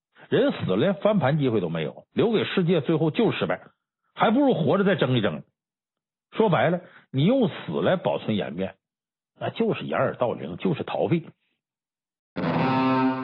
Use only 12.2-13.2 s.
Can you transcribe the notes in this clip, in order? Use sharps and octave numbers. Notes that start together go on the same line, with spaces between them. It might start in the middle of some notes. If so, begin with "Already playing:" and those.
F2
E2
B2
A#2
C3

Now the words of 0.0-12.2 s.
人死了，连翻盘机会都没有，留给世界最后就是失败，还不如活着再争一争。说白了，你用死来保存颜面，那就是掩耳盗铃，就是逃避。